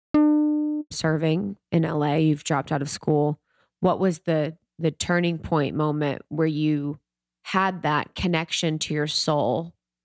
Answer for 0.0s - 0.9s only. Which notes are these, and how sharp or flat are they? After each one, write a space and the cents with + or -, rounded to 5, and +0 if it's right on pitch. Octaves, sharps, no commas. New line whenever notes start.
D4 +40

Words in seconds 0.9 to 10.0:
serving in LA, you've dropped out of school. What was the the turning point moment where you had that connection to your soul,